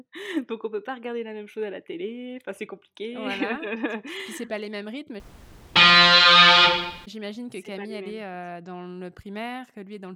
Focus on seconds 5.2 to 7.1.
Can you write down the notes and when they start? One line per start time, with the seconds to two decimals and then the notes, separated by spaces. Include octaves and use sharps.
5.76 F3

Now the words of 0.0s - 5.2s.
Donc on peut pas regarder la même chose à la télé, enfin c'est compliqué. voilà. Puis c'est pas les mêmes rythmes.